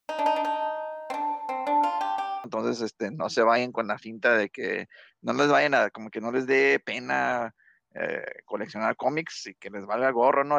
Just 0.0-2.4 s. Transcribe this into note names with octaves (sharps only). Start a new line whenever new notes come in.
D#4
D4
D#4
D4
D#4
C4
D4
C4
D4
F4
G4
G4